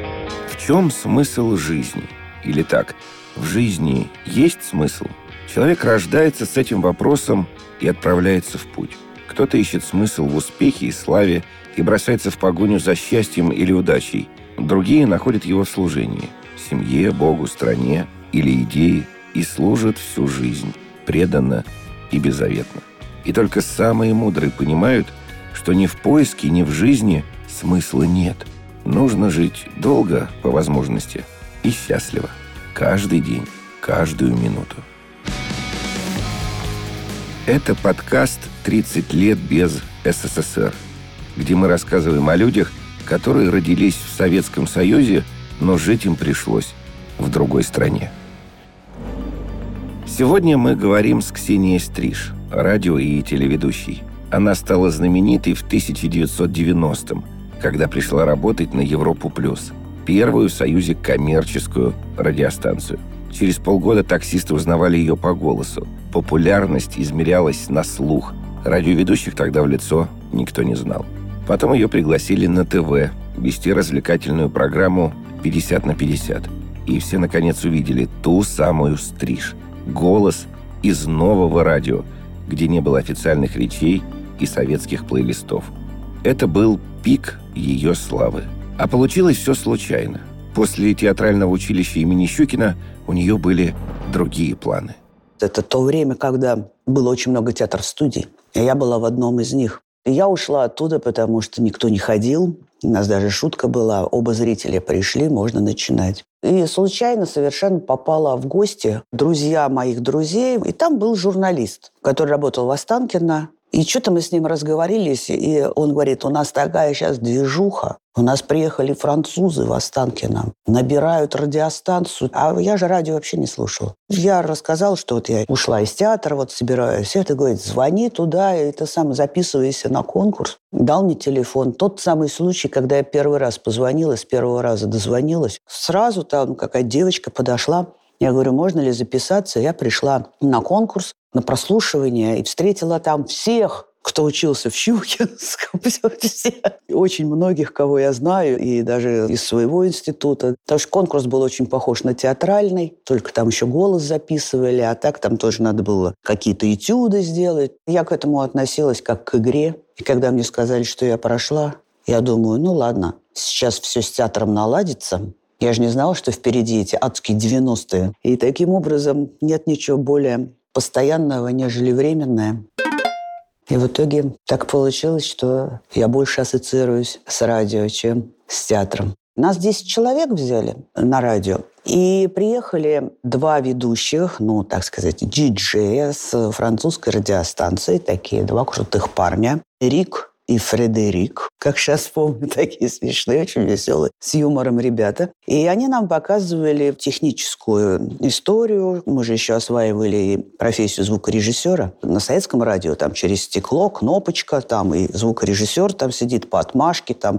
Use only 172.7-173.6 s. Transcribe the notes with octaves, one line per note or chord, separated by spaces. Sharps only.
C5
D#4
D4
C5
F5